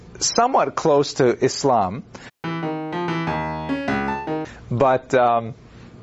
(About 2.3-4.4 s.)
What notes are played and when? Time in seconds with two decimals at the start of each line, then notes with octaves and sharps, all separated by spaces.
2.44 E3
2.63 D#3
2.92 F3
3.08 E3
3.27 D#2
3.69 C#4
3.88 C#2
4.08 A5
4.27 D#3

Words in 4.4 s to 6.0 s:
but, um,